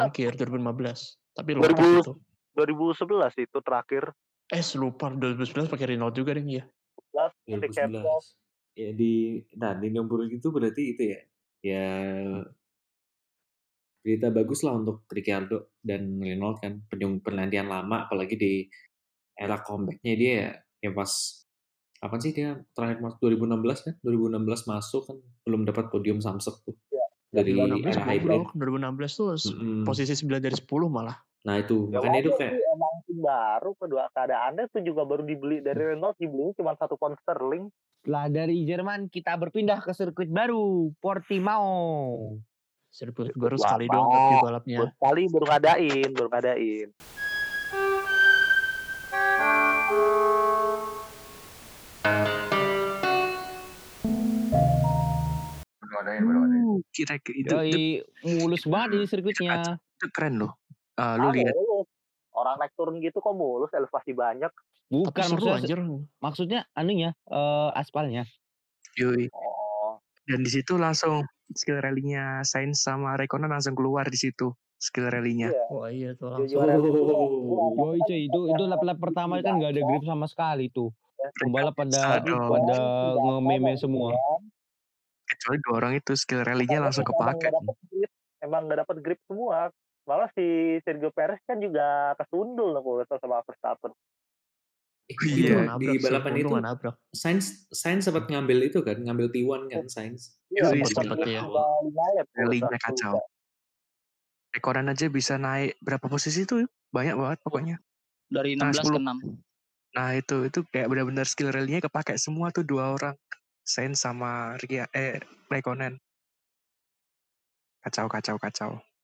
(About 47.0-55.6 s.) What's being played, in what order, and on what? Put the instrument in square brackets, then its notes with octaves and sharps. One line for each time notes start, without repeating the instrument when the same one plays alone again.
[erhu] G#6
G4
G6
[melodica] G4 C#5 G5
[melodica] A3 D4 [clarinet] G5
[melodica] A3 [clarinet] G#4
[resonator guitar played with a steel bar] G#2
G#3
G3
F#4
[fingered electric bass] A3 B3
[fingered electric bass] D2 C3 D#3 [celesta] D#5 F5
[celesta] A#5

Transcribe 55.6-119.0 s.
Belum adain, belum adain. Uh, kira-kira itu, mulus banget di sirkuitnya. Itu keren loh. Ah, lu Ah, lihat. Orang naik turun gitu kok mulus, elevasi banyak. Tapi Bukan seru maksudnya, anjir. maksudnya anunya, eh, aspalnya. yoi. Oh, Dan di situ langsung skill rally-nya Sainz sama Raikkonen langsung keluar di situ skill rally-nya. iya. Wah iya tuh langsung. Oh. Cuy, itu itu lap-lap pertama kan nggak ada grip sama sekali tuh. Pembalap pada Aduh. pada nge-meme semua. Kecuali dua orang itu skill rally-nya langsung kepake. emang nggak dapat grip semua. Malah si Sergio Perez kan juga kesundul loh kalau sama Verstappen. Iya, itu Nabrak di balapan itu. Sainz Sainz sempat ngambil itu kan ngambil T1 kan Sainz Iya, Iya, sempat ya. kacau. Raikkonen aja bisa naik berapa posisi tuh? Banyak banget pokoknya. Dari Nah, 16 ke 10. 6. Nah itu itu kayak benar-benar skill rally-nya kepake semua tuh dua orang. Sainz sama Ria, eh Raikkonen. Kacau kacau kacau.